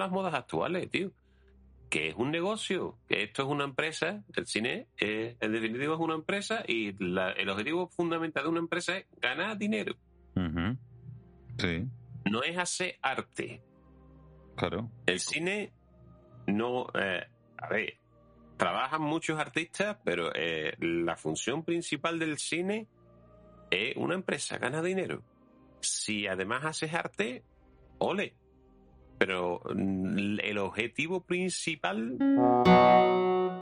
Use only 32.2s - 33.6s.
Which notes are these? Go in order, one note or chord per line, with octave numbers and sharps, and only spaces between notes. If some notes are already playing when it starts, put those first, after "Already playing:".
Already playing: C#4
B2
B2 F#3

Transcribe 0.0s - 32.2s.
las modas actuales, tío. Que es un negocio, que esto es una empresa, el cine en definitiva es una empresa y el objetivo fundamental de una empresa es ganar dinero. Sí. No es hacer arte, Claro. El cine no. Eh, a ver, trabajan muchos artistas, pero eh, la función principal del cine es una empresa, gana dinero. Si además haces arte, ole. Pero mm, el objetivo principal